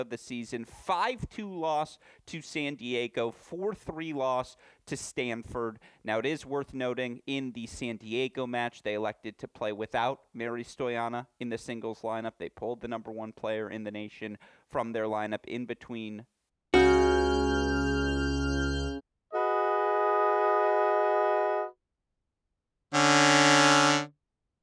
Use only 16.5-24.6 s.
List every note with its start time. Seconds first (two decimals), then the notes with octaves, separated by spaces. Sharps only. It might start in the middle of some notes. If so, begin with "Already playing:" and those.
16.74 C#2 C#3 F#4 F6 G6
19.34 F#4 G#4 B4 D#5
22.94 D3 C#4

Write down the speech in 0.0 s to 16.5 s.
of the season. 5-2 loss to San Diego, 4-3 loss to Stanford. Now it is worth noting in the San Diego match they elected to play without Mary Stoiana in the singles lineup. They pulled the number one player in the nation from their lineup in between